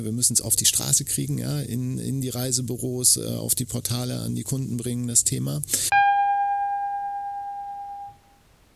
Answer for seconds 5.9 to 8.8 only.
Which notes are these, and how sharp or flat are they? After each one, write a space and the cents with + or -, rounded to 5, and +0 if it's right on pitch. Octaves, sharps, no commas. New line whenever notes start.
G5 +45